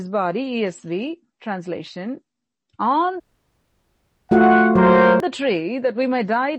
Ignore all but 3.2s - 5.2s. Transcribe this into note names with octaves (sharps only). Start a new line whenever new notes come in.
A3 F4 F#4 F#5
F#3 A#3 A#4 C5